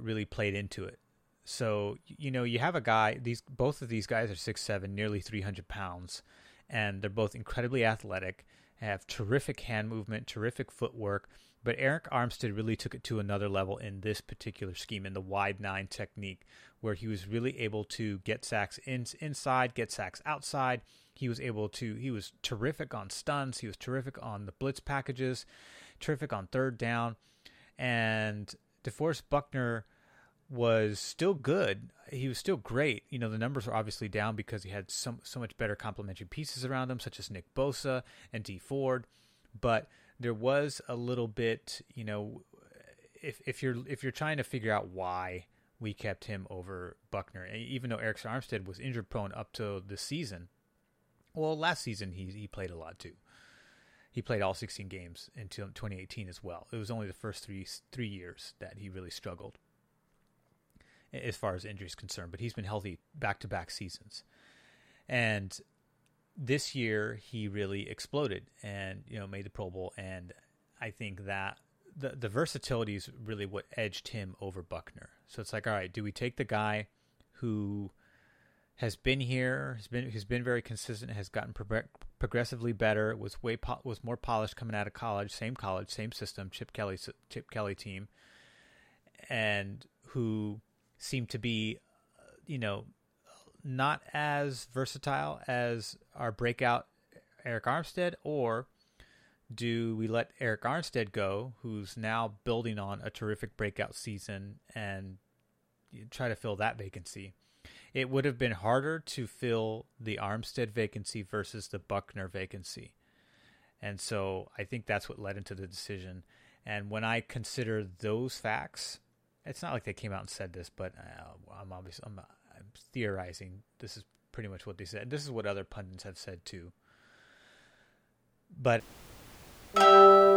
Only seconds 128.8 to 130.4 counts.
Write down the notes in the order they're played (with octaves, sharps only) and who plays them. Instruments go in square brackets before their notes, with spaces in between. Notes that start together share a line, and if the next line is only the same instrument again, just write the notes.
[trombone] G3 [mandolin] G4 E5